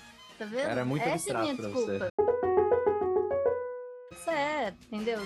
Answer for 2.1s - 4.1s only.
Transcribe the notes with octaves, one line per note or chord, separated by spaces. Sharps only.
G#4
B4
F#4
G#4
B4
G#4
F#4
G#4
C#5
B4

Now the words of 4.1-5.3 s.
você. É, entendeu?